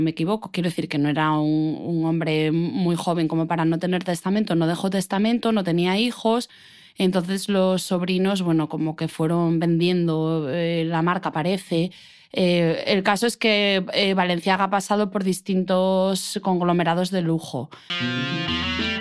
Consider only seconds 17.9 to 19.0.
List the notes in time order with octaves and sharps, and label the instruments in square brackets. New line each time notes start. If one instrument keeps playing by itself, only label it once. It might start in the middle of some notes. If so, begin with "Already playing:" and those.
Already playing: [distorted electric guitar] F3
[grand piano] B2
C#3
E3
[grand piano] E2 [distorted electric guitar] F3
[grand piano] E2 [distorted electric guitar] F#3
[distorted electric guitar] G3 [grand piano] A3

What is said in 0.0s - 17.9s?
me equivoco. Quiero decir que no era un, hombre muy joven como para no tener testamento. No dejó testamento, no tenía hijos. Entonces, los sobrinos, bueno, como que fueron vendiendo, eh, la marca parece. Eh, el caso es que eh, Valenciaga ha pasado por distintos conglomerados de lujo.